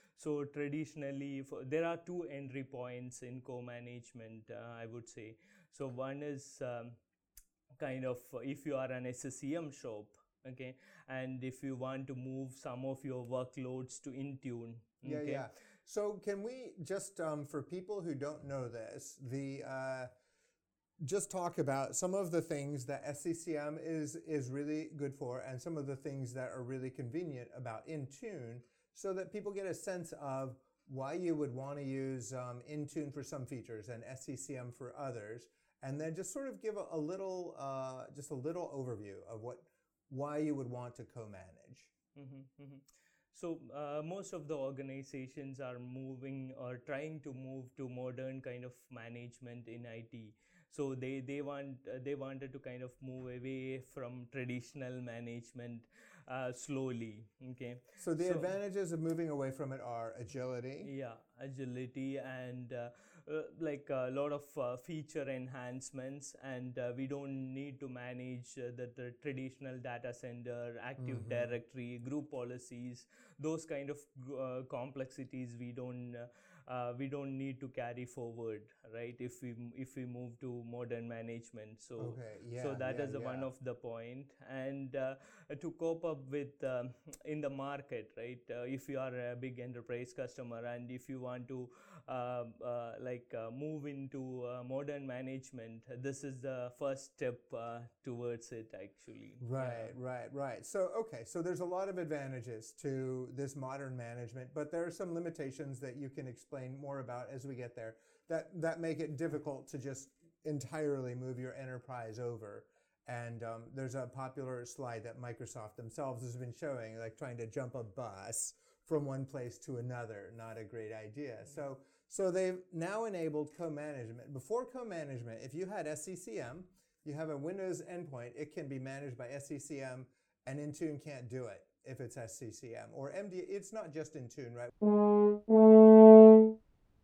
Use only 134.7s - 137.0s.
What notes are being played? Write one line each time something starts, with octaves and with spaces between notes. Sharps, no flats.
G#3
A3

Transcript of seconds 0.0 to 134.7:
So traditionally for, there are two entry points in co-management uh, i would say. So one is um, kind of if you are an sccm shop okay? And if you want to move some of your workloads to intune Yeah, okay? yeah. So can we just, um, for people who don't know this, the uh, just talk about some of the things that SCCM is is really good for, and some of the things that are really convenient about Intune, so that people get a sense of why you would want to use um, Intune for some features and SCCM for others, and then just sort of give a, a little, uh, just a little overview of what why you would want to co-manage. Mhm, mhm. So uh, most of the organizations are moving or trying to move to modern kind of management in IT. So they they want uh, they wanted to kind of move away from traditional management uh, slowly. Okay. So the So- advantages of moving away from it are agility. Yeah, agility and uh, uh, like a lot of uh, feature enhancements, and uh, we don't need to manage uh, the, the traditional data center, Active Directory, group policies, those kind of uh, complexities. We don't uh, we don't need to carry forward, right? If we if we move to modern management, so Okay, yeah, so that yeah, is the one of the point and uh, to cope up with um, in the market right uh, if you are a big enterprise customer and if you want to uh, uh, like uh, move into uh, modern management this is the first step uh, towards it actually Right, right, right. So, okay, so there's a lot of advantages to this modern management, but there are some limitations that you can explain more about as we get there that, that make it difficult to just entirely move your enterprise over. And um, there's a popular slide that Microsoft themselves has been showing, like trying to jump a bus from one place to another. Not a great idea. So, so they've now enabled co-management. Before co-management, if you had SCCM, you have a Windows endpoint, it can be managed by SCCM, and Intune can't do it if it's SCCM. Or MD, it's not just Intune, right?